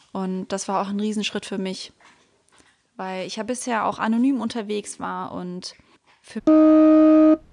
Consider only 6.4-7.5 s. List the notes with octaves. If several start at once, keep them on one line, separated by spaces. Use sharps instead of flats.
D#4